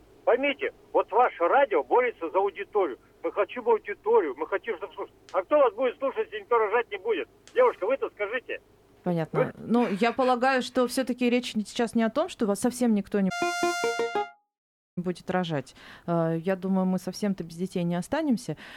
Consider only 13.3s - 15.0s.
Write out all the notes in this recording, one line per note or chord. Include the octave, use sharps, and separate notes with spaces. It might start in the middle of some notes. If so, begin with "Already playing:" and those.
Already playing: F5
F4
F4
A#4
A#4
G#4